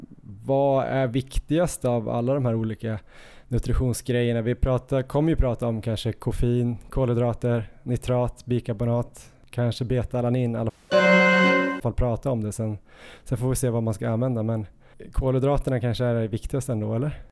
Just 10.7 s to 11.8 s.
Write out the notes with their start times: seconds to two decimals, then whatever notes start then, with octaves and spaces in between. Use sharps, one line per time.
10.92 F#3 C5 D5 F#6
11.43 C#4 F#4 B4